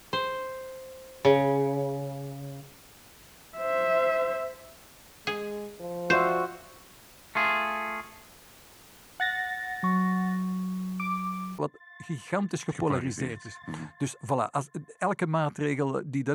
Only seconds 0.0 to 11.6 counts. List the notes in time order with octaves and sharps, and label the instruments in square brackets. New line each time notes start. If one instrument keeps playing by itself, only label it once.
[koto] C5
C#3
[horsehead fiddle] C5 E5
[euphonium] G#3 [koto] G#4
[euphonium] F3
[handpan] F4 D5 E5 [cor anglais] F#4 [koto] C5
[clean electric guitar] A3 F4 G#4
[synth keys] F#5 A6 A#6
[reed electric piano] F#3 C#6
[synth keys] D6